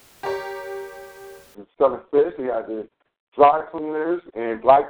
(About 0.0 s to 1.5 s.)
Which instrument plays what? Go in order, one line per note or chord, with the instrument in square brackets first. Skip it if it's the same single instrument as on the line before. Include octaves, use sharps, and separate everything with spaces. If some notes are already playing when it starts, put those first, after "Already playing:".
[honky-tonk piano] G4 A#4 C#5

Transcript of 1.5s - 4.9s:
the selling fish they had the dry cleaners, and black